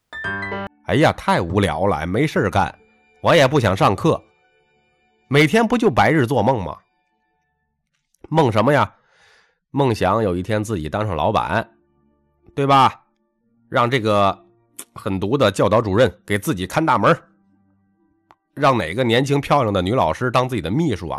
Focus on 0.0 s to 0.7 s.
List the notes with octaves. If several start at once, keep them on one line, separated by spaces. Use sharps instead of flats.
A6
G2 G6
B6
G3